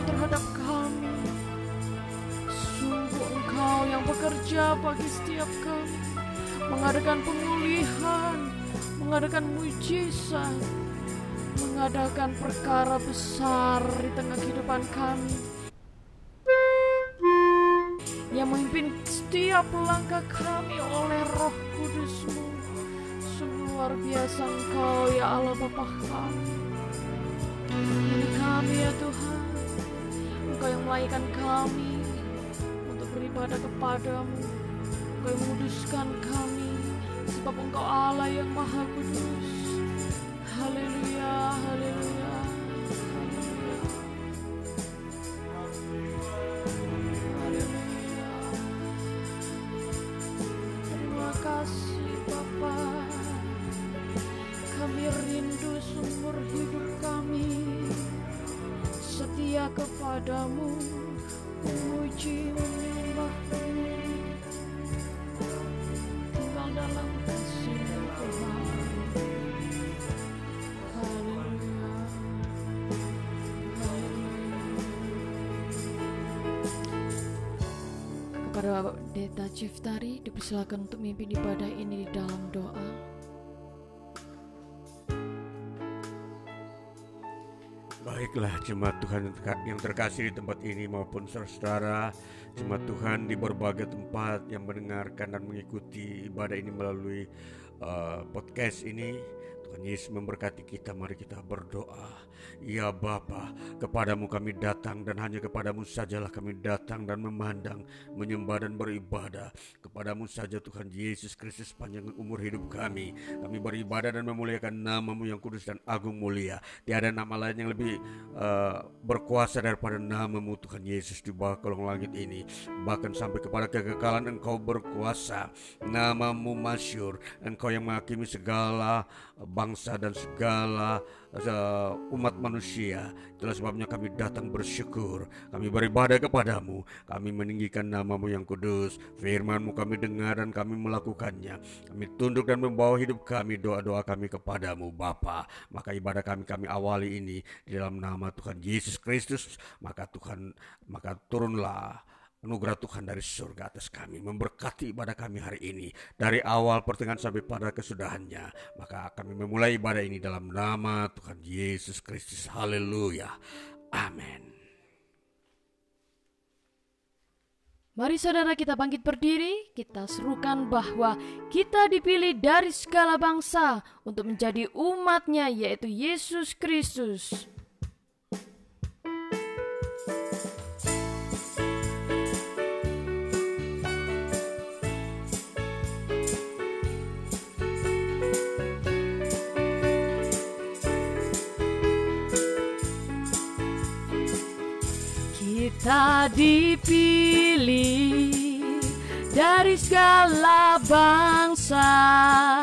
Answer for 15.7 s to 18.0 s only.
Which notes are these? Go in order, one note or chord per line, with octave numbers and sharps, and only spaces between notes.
C5
F4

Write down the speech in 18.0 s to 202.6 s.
yang memimpin setiap langkah kami oleh roh kudusmu. Sungguh luar biasa engkau ya Allah Bapa kami. Ini kami ya Tuhan Engkau yang melayakan kami Untuk beribadah kepadamu Engkau menguduskan kami Sebab Engkau Allah yang maha kudus. Haleluya, haleluya Terima kasih Bapak kami rindu sumber hidup kami. Setia kepadamu Memuji menyembahmu Kepada Bapak Ciftari dipersilakan untuk memimpin ibadah ini di dalam doa. Baiklah jemaat Tuhan yang terkasih di tempat ini maupun saudara-saudara Jemaat Tuhan di berbagai tempat yang mendengarkan dan mengikuti ibadah ini melalui uh, podcast ini Tuhan Yesus memberkati kita, mari kita berdoa. Ya Bapa, kepadamu kami datang dan hanya kepadamu sajalah kami datang dan memandang, menyembah dan beribadah. Kepadamu saja Tuhan Yesus Kristus panjang umur hidup kami. Kami beribadah dan memuliakan namamu yang kudus dan agung mulia. Tiada nama lain yang lebih uh, berkuasa daripada namamu Tuhan Yesus di bawah kolong langit ini. Bahkan sampai kepada kekekalan engkau berkuasa. Namamu masyur, engkau yang menghakimi segala bangsa dan segala umat manusia. Itulah sebabnya kami datang bersyukur. Kami beribadah kepadamu. Kami meninggikan namamu yang kudus. Firmanmu kami dengar dan kami melakukannya. Kami tunduk dan membawa hidup kami doa-doa kami kepadamu Bapa. Maka ibadah kami kami awali ini di dalam nama Tuhan Yesus Kristus. Maka Tuhan maka turunlah Anugerah Tuhan dari surga atas kami memberkati ibadah kami hari ini dari awal pertengahan sampai pada kesudahannya. Maka kami memulai ibadah ini dalam nama Tuhan Yesus Kristus. Haleluya. Amin. Mari saudara kita bangkit berdiri, kita serukan bahwa kita dipilih dari segala bangsa untuk menjadi umatnya yaitu Yesus Kristus. Kita dipilih dari segala bangsa.